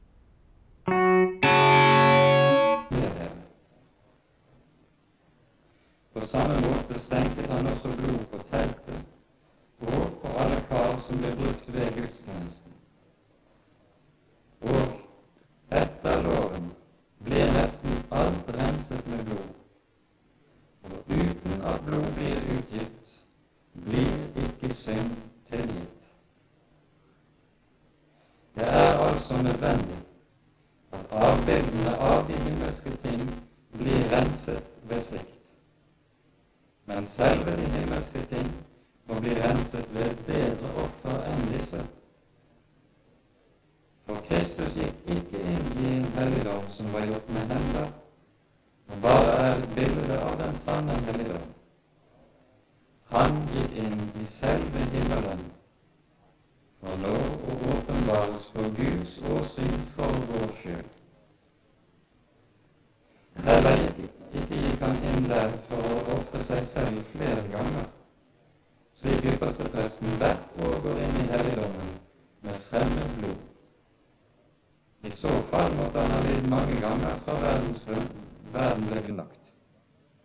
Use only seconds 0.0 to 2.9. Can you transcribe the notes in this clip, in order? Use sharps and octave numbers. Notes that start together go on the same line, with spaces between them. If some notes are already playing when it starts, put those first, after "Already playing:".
F#3 F#4
C#3 F#4 C#5 A5